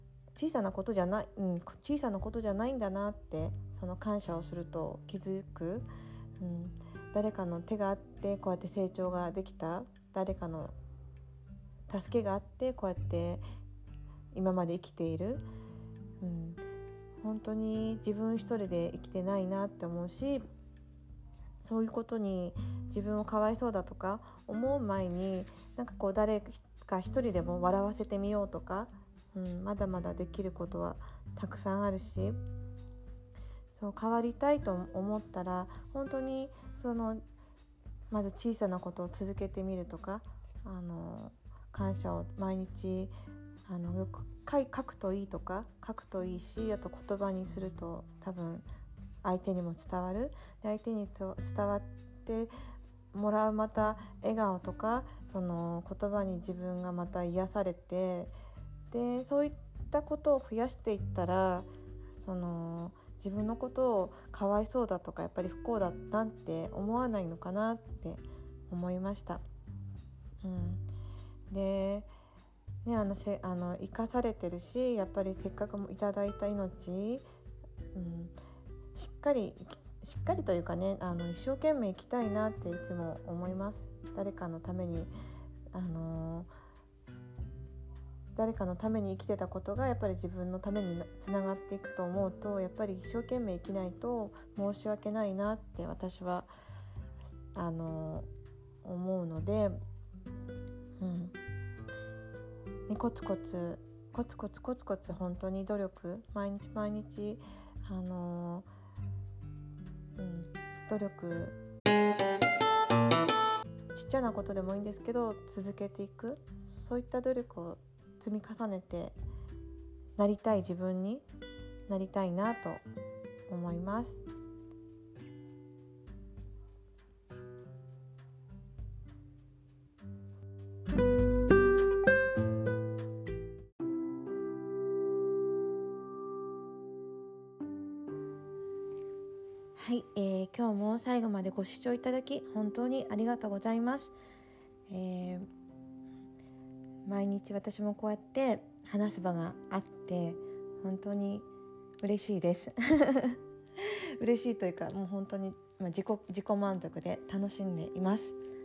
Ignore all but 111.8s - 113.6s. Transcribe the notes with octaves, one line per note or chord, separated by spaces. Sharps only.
G#3
G3
F5
A4
A#2
E3
A4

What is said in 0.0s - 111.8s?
小さなことじゃない、うん、小さなことじゃないんだなってその感謝をすると気づく、うん、誰かの手があってこうやって成長ができた。誰かの助けがあってこうやって今まで生きている、うん、本当に自分一人で生きてないなって思うしそういうことに自分をかわいそうだとか思う前になんかこう誰か一人でも笑わせてみようとか、うん、まだまだできることはたくさんあるしそう変わりたいと思ったら本当にそのまず小さなことを続けてみるとかあの感謝を毎日あのよく書くといいとか書くといいしあと言葉にすると多分相手にも伝わるで相手に伝わってもらうまた笑顔とかその言葉に自分がまた癒されてでそういったことを増やしていったらその自分のことをかわいそうだとかやっぱり不幸だなんて思わないのかなって思いました。うん、でねあのせあの生かされてるしやっぱりせっかくいただいた命、うん、しっかりしっかりというかねあの一生懸命生きたいなっていつも思います。誰かのためにあの誰かのために生きてたことがやっぱり自分のためにつながっていくと思うとやっぱり一生懸命生きないと申し訳ないなって私はあの思うので、ね、コツコツコツコツコツコツ本当に努力毎日毎日あの、うん、努力